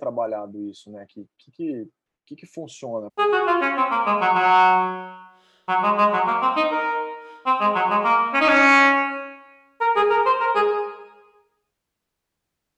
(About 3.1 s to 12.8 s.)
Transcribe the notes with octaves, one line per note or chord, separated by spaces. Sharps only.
G#4
F#4
F4
C#4
C4
A#3
G#3
F#3
F#3
F#3
G#3
G#3
F#3
A#3
C4
D#4
A#4
C4
G#3
F#3
G#3
A#3
C#4
D#4
C#4
A#4
G#4
A#4
C5
A#4
G#4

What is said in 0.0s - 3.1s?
trabalhado isso, né? Que que, que, que, que funciona